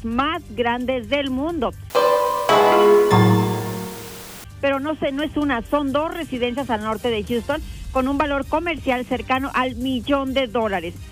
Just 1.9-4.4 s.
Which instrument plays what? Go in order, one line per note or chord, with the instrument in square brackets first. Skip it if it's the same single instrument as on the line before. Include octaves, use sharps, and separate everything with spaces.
[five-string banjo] B4 C5 D5
[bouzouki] G#3 B3 A5 [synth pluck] E4 [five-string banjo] F#4 B4
[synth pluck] F4
[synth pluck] A2 F#3 A6 [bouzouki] A#3